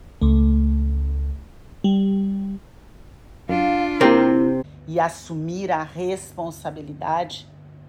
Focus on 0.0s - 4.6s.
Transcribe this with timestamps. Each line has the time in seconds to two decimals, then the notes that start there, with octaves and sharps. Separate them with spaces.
0.22 C#2 A3
1.84 G3
3.49 F#2 D4 F4 F5
4.01 C3 A#3 C4 E4 G4 A#4